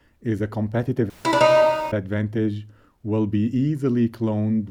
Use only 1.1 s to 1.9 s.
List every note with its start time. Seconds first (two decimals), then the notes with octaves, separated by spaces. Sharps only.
1.25 E4
1.33 D4
1.41 D#4